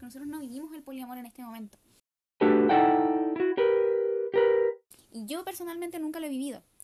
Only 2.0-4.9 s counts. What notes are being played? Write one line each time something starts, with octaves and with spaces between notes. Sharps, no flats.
A3 D4 F#4 G4 A4 B4
D#4 E4 A4 D5 F#5 G5
E4 F#4
G4 A#4 B4
G4 A#4 B4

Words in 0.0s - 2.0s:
nosotros no vivimos el poliamor en este momento.